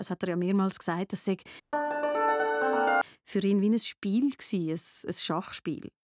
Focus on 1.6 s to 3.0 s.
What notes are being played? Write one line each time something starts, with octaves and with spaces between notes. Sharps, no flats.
D4
A5
D5
A4
F#5
F#5
C4
A#3
F5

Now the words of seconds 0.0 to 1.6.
Das hat er ja mehrmals gesagt, das sei